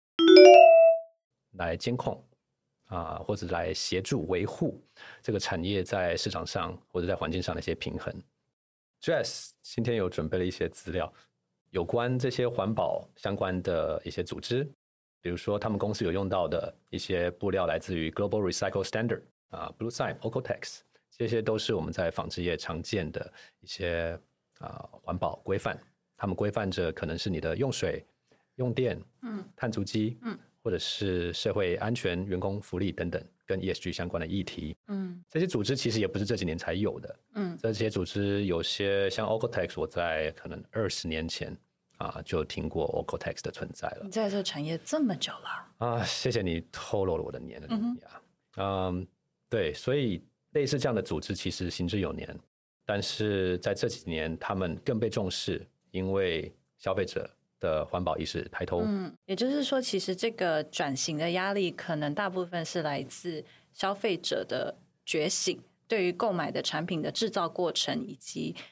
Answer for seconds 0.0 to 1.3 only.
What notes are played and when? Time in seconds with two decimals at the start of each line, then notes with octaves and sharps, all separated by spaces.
0.19 E4
0.28 F#4
0.37 D5
0.45 F5
0.54 E5